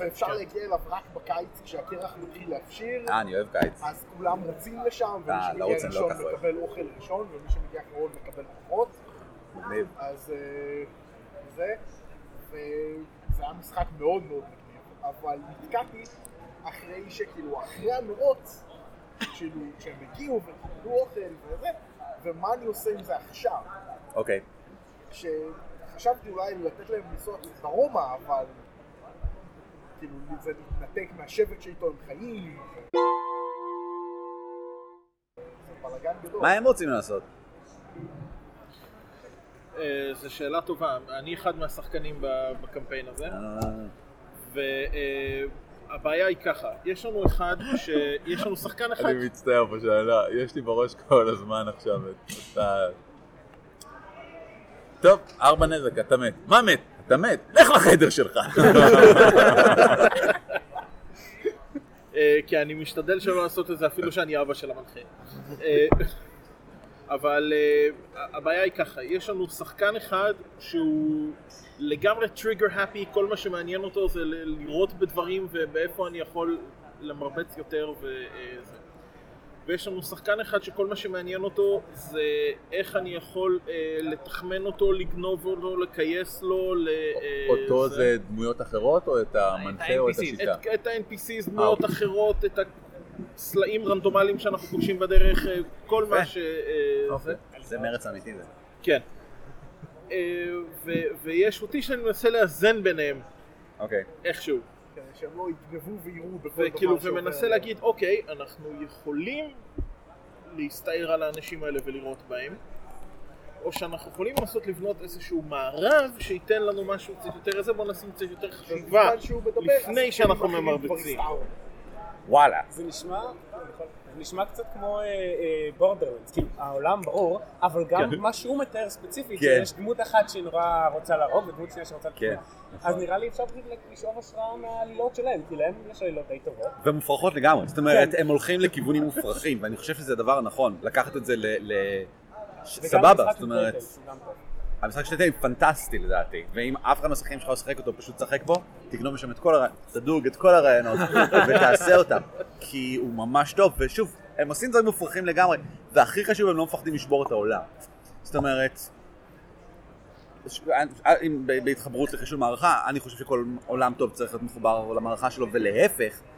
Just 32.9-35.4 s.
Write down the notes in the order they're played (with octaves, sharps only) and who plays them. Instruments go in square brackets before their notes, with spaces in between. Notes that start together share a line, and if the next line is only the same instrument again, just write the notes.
[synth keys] F4 B4 A5 B5 C6